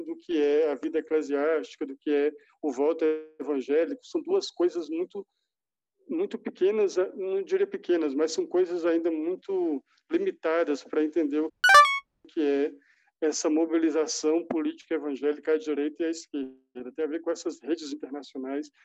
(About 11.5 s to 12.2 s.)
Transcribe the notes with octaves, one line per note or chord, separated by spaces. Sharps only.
F#6
G5
D5
D6
C#6